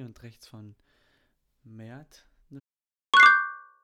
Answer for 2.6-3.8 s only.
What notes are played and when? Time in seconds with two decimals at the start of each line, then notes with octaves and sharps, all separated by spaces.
3.14 C#6
3.17 F#6
3.20 C7
3.23 D6
3.26 G6